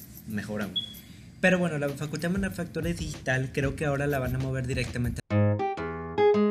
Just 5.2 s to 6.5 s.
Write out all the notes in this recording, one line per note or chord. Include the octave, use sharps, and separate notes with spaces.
G#2
G4
E2
G#4
G#3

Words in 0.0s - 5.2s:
mejoramos. Pero bueno, la Facultad de Manufactura Digital creo que ahora la van a mover directamente